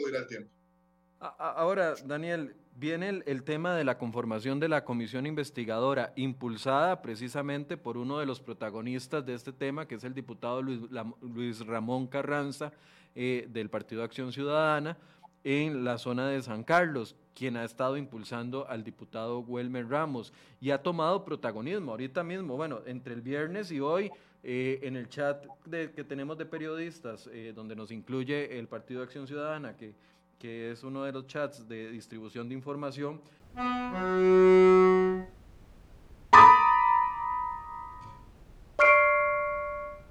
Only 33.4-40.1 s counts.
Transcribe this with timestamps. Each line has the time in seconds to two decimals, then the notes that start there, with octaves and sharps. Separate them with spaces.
33.57 B3
33.91 F#3
36.33 A#5 B5 D6 D#6 A6
38.79 D5 C#6 F6 C7 D7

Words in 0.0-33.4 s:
dirá el tiempo. Ahora, Daniel, viene el, tema de la conformación de la comisión investigadora, impulsada precisamente por uno de los protagonistas de este tema, que es el diputado Luis, Ramón Carranza, eh, del Partido Acción Ciudadana, en la zona de San Carlos, quien ha estado impulsando al diputado Welmer Ramos y ha tomado protagonismo. Ahorita mismo, bueno, entre el viernes y hoy, eh, en el chat que tenemos de periodistas, eh, donde nos incluye el Partido Acción Ciudadana, que que es uno de los chats de distribución de información,